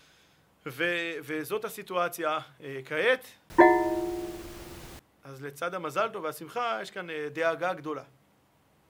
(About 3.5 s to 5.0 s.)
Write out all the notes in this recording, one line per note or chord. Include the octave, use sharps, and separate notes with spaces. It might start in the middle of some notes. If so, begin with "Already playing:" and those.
E4 F4 G#4 D#5 F#5